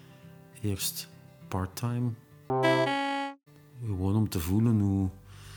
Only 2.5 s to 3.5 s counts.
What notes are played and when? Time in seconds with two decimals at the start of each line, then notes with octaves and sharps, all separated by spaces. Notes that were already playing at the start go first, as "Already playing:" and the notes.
Already playing: C3
2.63 E4
2.86 C#4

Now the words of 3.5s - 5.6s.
gewoon om te voelen hoe,